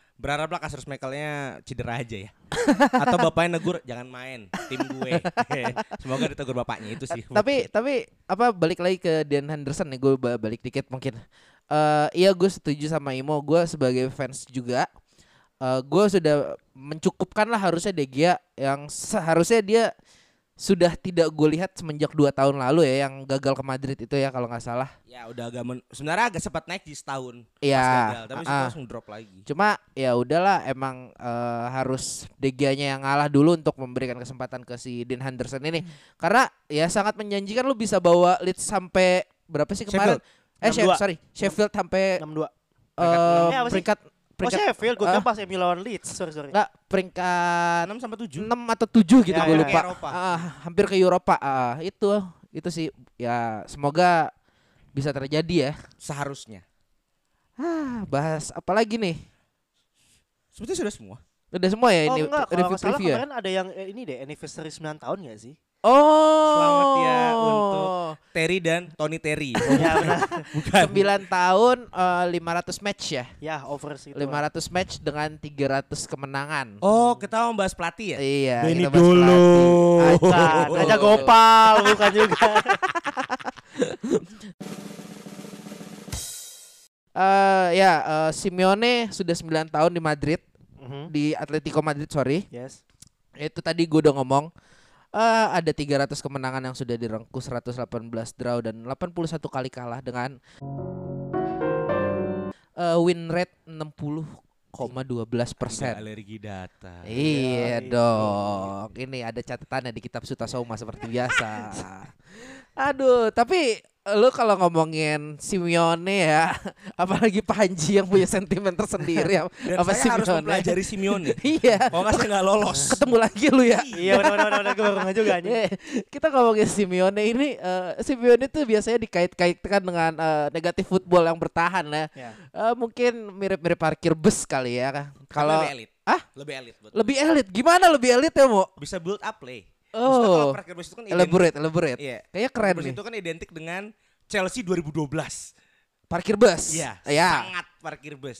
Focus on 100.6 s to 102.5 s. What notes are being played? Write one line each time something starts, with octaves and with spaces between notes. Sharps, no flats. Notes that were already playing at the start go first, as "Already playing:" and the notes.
Already playing: F#1 C#3
F#2
F#1
A1 E4 F#4
D#3 A#4 C5
G2 C5 D5
F#3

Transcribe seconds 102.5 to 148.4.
eh, win rate 60,12 persen. Nggak alergi data. Iya dong. Ini ada catatannya di kitab Sutasoma seperti biasa. Aduh, tapi lu kalau ngomongin Simeone ya, apalagi Panji yang punya sentimen tersendiri ya, Dan apa saya harus Simeone. mempelajari Simeone. iya. Kalau nggak saya nggak lolos. Ketemu lagi lu ya. Iya benar-benar gue baru juga anjing. Eh, kita ngomongin Simeone ini eh, Simeone itu biasanya dikait-kaitkan dengan eh, negatif football yang bertahan ya. Ya. Eh, mungkin mirip-mirip parkir bus kali ya. Kalau lebih elit. ah Lebih elit. lebih elit, gimana lebih elit ya, Mo? bisa build up play. Oh. kalau parkir bus itu kan Elaborate, elaborate. Iya. Kayaknya keren Bus nih. itu kan identik dengan Chelsea 2012. Parkir bus. Iya. Ya. Sangat parkir bus.